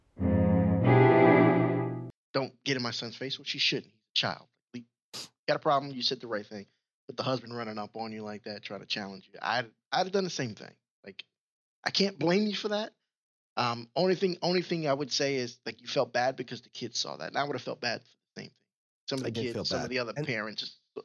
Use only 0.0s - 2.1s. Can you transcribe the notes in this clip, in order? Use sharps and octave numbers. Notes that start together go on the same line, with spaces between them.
F2 G#2
B2 F3 D4 E4 G4 G#4